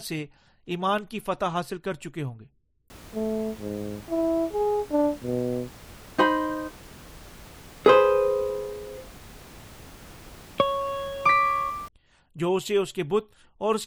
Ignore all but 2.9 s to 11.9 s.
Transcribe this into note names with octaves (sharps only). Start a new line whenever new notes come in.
A3
G#2
E4
G#4
D4
B2
D#4 C5 B5
G#4 B4 C5
C#5
D6 B6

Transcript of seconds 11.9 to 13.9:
جو اسے اس کے بت اور اس